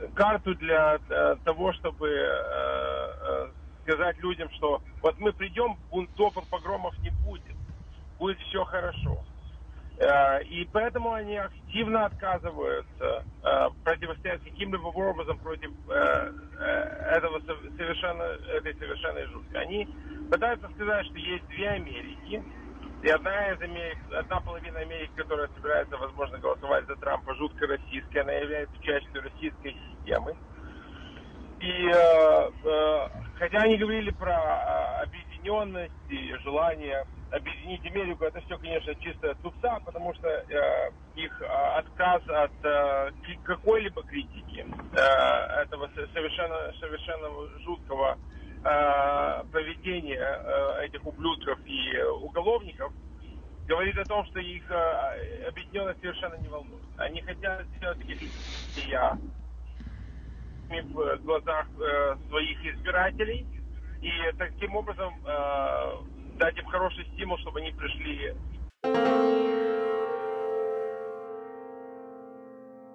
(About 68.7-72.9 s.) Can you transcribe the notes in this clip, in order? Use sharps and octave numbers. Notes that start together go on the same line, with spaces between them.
C4 A4
A#3
A3 C4
A#4
A4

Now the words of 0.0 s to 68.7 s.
карту для э, того, чтобы э, э, сказать людям, что вот мы придем, бунтов и погромов не будет, будет все хорошо. Э, и поэтому они активно отказываются э, противостоять каким-либо образом против э, этого совершенно, этой совершенной жути. Они пытаются сказать, что есть две Америки, и одна из Америк, одна половина Америки, которая собирается, возможно, голосовать за Трампа, жутко российская, она является частью российской системы. И э, э, хотя они говорили про э, объединенность и желание объединить Америку, это все, конечно, чистая тупца, потому что э, их э, отказ от э, какой-либо критики э, этого совершенно, совершенно жуткого э, поведения э, этих ублюдков и уголовников говорит о том, что их э, объединенность совершенно не волнует. Они хотят таких я в глазах э, своих избирателей и таким образом э, дать им хороший стимул, чтобы они пришли,